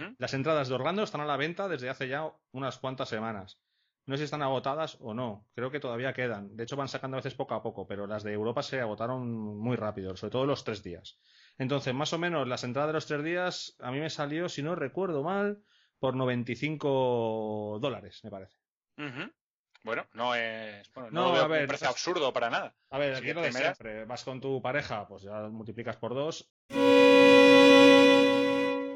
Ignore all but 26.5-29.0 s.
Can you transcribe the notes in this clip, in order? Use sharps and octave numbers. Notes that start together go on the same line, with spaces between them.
C#4 B4